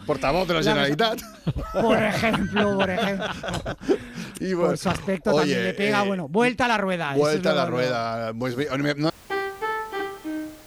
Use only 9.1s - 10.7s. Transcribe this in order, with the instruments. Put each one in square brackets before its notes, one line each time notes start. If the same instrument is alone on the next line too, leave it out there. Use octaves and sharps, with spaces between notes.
[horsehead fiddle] G4
A4
G4
D#4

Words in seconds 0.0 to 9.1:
Portavoz de la La- Generalitat. Por ejemplo, por ejemplo. Y bueno, por su aspecto oye, también le pega, eh, bueno, vuelta a la rueda. Vuelta a la rueda. Pues, no